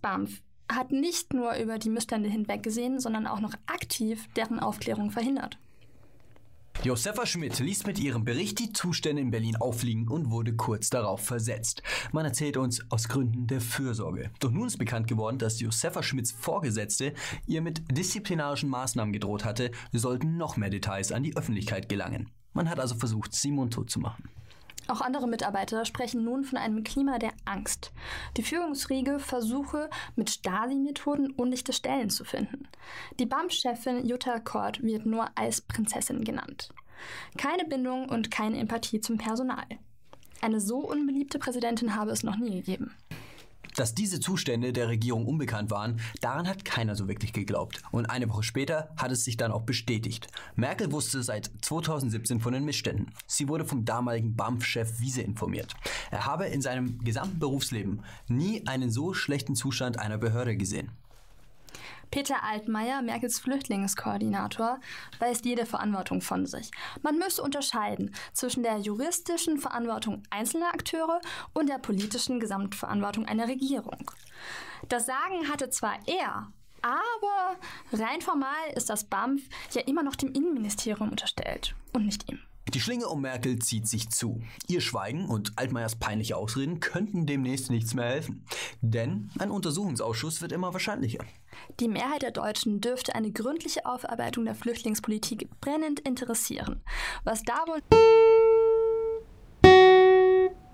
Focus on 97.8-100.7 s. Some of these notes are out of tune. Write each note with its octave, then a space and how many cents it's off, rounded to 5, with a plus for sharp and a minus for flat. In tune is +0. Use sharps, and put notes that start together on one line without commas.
A4 +35
F#4 +20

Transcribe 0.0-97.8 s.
BAMF hat nicht nur über die Missstände hinweggesehen, sondern auch noch aktiv deren Aufklärung verhindert. Josefa Schmidt ließ mit ihrem Bericht die Zustände in Berlin auffliegen und wurde kurz darauf versetzt. Man erzählt uns aus Gründen der Fürsorge. Doch nun ist bekannt geworden, dass Josefa Schmidts Vorgesetzte ihr mit disziplinarischen Maßnahmen gedroht hatte, sollten noch mehr Details an die Öffentlichkeit gelangen. Man hat also versucht, sie mundtot zu machen. Auch andere Mitarbeiter sprechen nun von einem Klima der Angst. Die Führungsriege versuche, mit Stasi-Methoden undichte Stellen zu finden. Die BAM-Chefin Jutta Kort wird nur als Prinzessin genannt. Keine Bindung und keine Empathie zum Personal. Eine so unbeliebte Präsidentin habe es noch nie gegeben. Dass diese Zustände der Regierung unbekannt waren, daran hat keiner so wirklich geglaubt. Und eine Woche später hat es sich dann auch bestätigt. Merkel wusste seit 2017 von den Missständen. Sie wurde vom damaligen BAMF-Chef Wiese informiert. Er habe in seinem gesamten Berufsleben nie einen so schlechten Zustand einer Behörde gesehen. Peter Altmaier, Merkels Flüchtlingskoordinator, weist jede Verantwortung von sich. Man müsse unterscheiden zwischen der juristischen Verantwortung einzelner Akteure und der politischen Gesamtverantwortung einer Regierung. Das Sagen hatte zwar er, aber rein formal ist das BAMF ja immer noch dem Innenministerium unterstellt und nicht ihm. Die Schlinge um Merkel zieht sich zu. Ihr Schweigen und Altmaiers peinliche Ausreden könnten demnächst nichts mehr helfen. Denn ein Untersuchungsausschuss wird immer wahrscheinlicher. Die Mehrheit der Deutschen dürfte eine gründliche Aufarbeitung der Flüchtlingspolitik brennend interessieren. Was da wohl